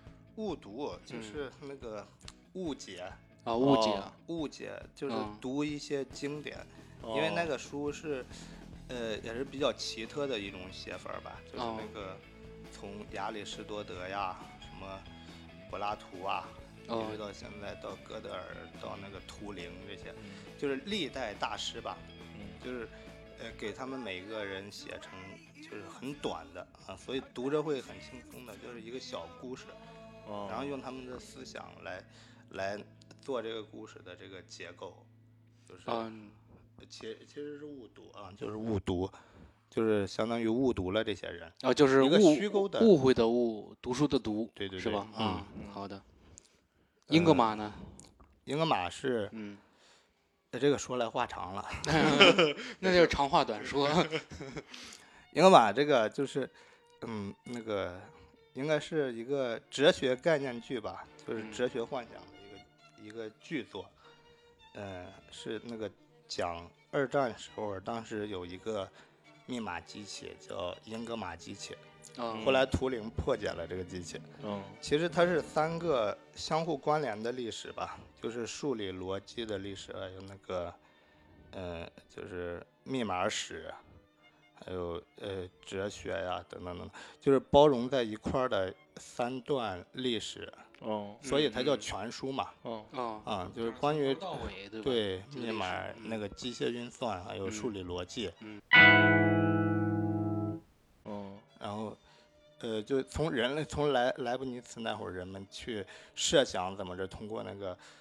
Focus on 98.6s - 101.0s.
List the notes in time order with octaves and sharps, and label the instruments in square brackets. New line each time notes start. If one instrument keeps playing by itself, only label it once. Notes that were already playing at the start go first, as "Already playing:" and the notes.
[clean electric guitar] G#2 E3 F#5 B5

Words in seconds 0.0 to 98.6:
误读，就是那个误解，啊，误解。哦误解就是嗯。读一些经典，因为那个书是，呃，也是比较奇特的一种写法儿吧，就是哦。那个从亚里士多德呀，什么柏拉图啊，一哦直到现在到哥德尔，到那个图灵这些，嗯。就是历代大师吧，嗯就是呃给他们每个人写成就是很短的啊，所以读着会很轻松的，就是一个小故事，哦。然后用他们的思想来来做这个故事的这个结构，就是嗯，其其实是误读啊，就是误读，就是相当于误读了这些人。哦，就是误虚构的误会的误，读书的读，对对对是吧？嗯啊，嗯好的。英格玛呢？英格玛是嗯，呃这个说来话长了那就是长话短说。英格玛这个就是嗯那个应该是一个哲学概念剧吧，就是嗯哲学幻想的一个一个剧作，呃是那个讲二战时候当时有一个密码机器叫英格玛机器，嗯后来图灵破解了这个机器。嗯其实它是三个相互关联的历史吧，就是数理逻辑的历史，还有那个，呃，就是密码史，还有呃哲学呀等等等等，就是包容在一块儿的三段历史，哦所以它叫嗯全书嘛。哦。哦，啊，就是关于对密码那个机械运算，还有数嗯理逻辑，嗯。